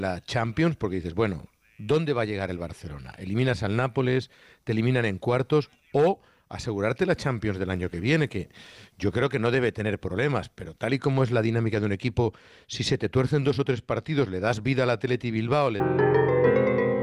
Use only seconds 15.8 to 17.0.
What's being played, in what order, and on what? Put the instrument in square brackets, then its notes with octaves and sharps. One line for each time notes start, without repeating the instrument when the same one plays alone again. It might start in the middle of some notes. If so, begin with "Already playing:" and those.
Already playing: [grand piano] F2 C3 D#3 [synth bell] F#4
[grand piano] F2 C3 D#3 [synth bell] G#4
[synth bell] A4
B4
[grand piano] B2 G#3 C4 [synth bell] A#4
[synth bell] C5
B4
A#4